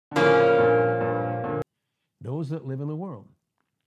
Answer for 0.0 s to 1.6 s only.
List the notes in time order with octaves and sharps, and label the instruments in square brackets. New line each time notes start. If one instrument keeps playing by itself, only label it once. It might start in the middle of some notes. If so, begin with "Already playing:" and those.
[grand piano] D3
[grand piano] A2 C#3 [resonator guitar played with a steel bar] F3 A#3 C#4
[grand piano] G2 A#2
G2 A#2
A#2 D3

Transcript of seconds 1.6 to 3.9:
those that live in the world.